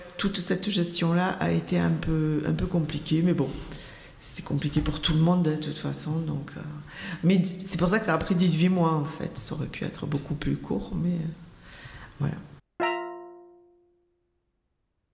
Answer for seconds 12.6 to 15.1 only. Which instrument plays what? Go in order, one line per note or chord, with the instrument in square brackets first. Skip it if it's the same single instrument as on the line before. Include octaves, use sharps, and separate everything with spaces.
[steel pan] F4 E5 A#5